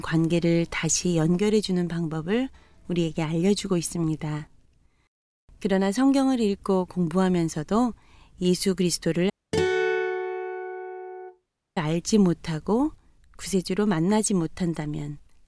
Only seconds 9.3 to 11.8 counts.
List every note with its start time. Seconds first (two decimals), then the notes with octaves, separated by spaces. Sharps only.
9.53 F#4 A4